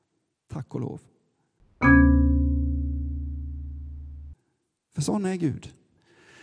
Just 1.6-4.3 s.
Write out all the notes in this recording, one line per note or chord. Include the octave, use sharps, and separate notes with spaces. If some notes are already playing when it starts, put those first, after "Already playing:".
D2 C3 B3 C#4 D6 G#6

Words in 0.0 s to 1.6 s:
Tack och lov.